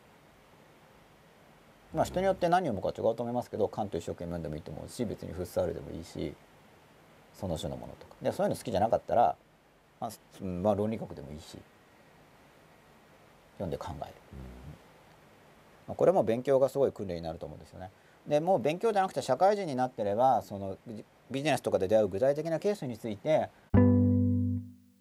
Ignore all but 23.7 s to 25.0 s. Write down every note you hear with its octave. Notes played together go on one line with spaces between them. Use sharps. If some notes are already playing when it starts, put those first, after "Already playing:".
G2 B3